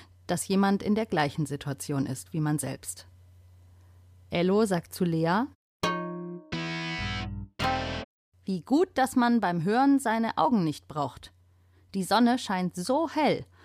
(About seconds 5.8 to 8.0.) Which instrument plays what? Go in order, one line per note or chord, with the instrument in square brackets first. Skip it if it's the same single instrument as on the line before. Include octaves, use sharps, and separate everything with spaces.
[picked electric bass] F3 [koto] D#4 C#5 D#5
[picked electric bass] E3 [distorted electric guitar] B3 E4
[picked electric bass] A#1 G2
[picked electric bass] E1 [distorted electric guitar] G3 A3 [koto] C4 D#4 F5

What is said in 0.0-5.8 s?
dass jemand in der gleichen Situation ist wie man selbst. Ello sagt zu Lea,